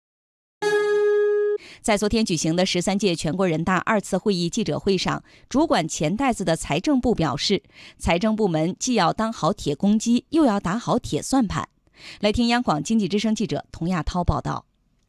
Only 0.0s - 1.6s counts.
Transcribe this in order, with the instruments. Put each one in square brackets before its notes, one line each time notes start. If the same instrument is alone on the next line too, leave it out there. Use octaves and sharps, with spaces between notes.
[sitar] G#4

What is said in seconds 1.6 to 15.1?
在昨天举行的十三届全国人大二次会议记者会上，主管钱袋子的财政部表示，财政部门既要当好铁公鸡，又要打好铁算盘。来听央广经济之声记者童亚涛报道。